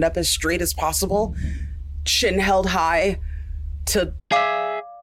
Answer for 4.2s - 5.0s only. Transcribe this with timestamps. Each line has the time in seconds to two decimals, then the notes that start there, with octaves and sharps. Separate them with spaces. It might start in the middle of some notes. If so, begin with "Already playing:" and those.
4.32 G#4 D5 E5 F5 D6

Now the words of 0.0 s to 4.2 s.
up as straight as possible, chin held high, to